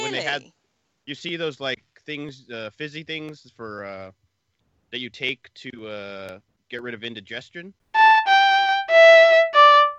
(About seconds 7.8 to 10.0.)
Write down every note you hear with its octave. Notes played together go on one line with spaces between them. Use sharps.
A5
G5
E5
D5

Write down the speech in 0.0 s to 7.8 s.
when they had you see those like things, uh, fizzy things for uh, that you take to uh, get rid of indigestion.